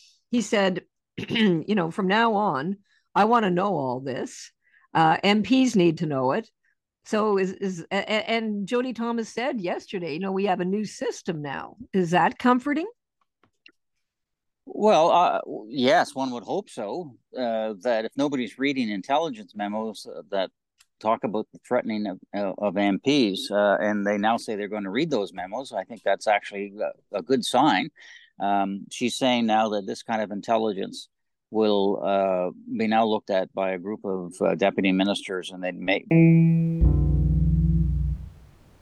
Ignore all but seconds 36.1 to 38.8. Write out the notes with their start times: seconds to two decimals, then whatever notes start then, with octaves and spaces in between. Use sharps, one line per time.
36.11 E3
36.81 B1 F2 D3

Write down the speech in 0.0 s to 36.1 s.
he said, you know, from now on, I want to know all this. Uh, MPs need to know it. So is is and Jody Thomas said yesterday, you know, we have a new system now. Is that comforting? Well, uh, yes, one would hope so. Uh, that if nobody's reading intelligence memos uh, that talk about the threatening of, uh, of MPs, uh, and they now say they're going to read those memos, I think that's actually a, a good sign. Um, she's saying now that this kind of intelligence will uh, be now looked at by a group of deputy ministers, and they may